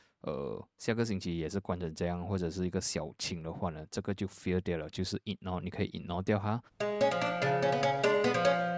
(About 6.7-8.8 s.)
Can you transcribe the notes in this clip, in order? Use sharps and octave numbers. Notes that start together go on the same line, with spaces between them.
G#3
C#4
F3
D4
C#3 D4
C#4
B3
C#4
G#3 D4
B3
F3
C#4